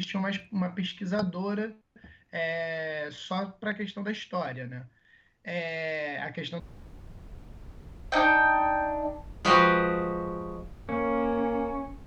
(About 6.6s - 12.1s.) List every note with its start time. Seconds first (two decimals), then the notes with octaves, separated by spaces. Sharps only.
8.12 D4 D#4 G5
9.45 F3 G#3 F#4 G4 B4 D#5
10.89 A#3 C#4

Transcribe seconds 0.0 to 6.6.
tinham uma, uma pesquisadora é, só para a questão da história, né? é, a questão